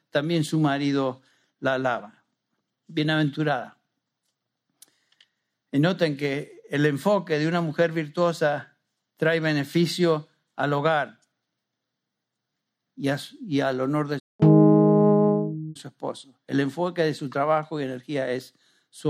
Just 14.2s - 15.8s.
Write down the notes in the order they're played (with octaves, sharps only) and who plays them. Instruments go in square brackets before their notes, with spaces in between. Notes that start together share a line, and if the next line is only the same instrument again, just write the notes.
[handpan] D#3 [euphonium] G#3